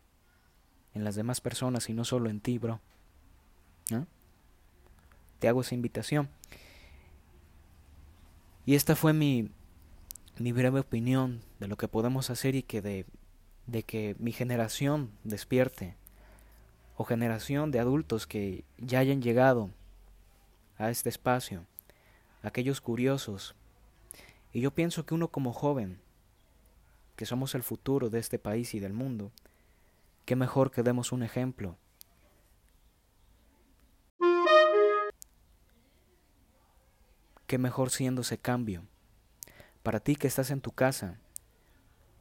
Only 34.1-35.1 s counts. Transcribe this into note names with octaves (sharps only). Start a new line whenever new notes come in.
F4
D#5
G#4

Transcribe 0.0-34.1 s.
en las demás personas y no solo en ti, bro. Te hago esa invitación. Y esta fue mi, mi breve opinión de lo que podemos hacer y que de, de que mi generación despierte o generación de adultos que ya hayan llegado a este espacio, aquellos curiosos. Y yo pienso que uno como joven, que somos el futuro de este país y del mundo, qué mejor que demos un ejemplo.